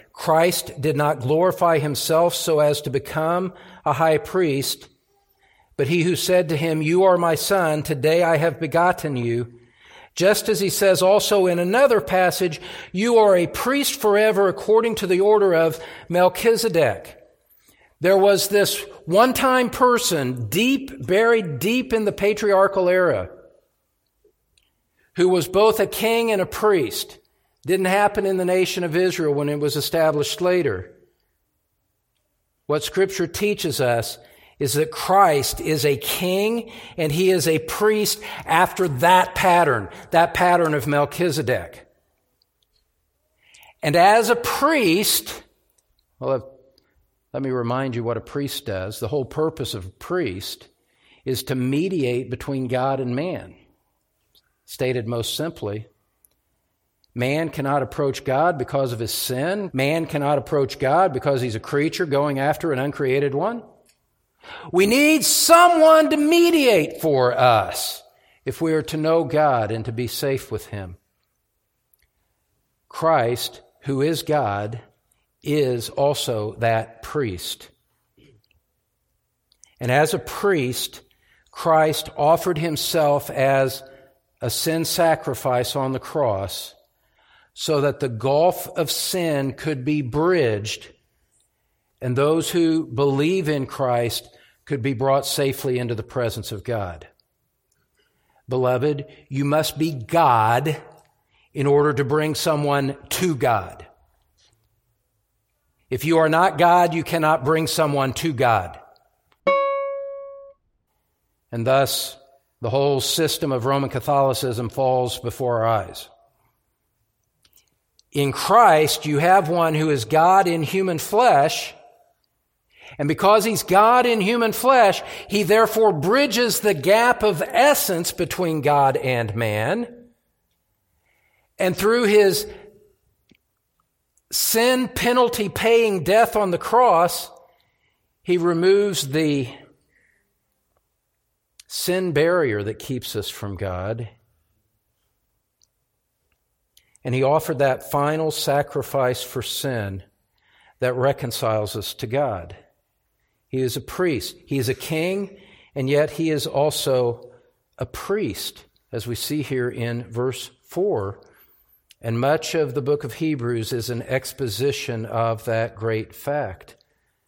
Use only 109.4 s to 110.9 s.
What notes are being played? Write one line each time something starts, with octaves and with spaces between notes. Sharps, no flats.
C#5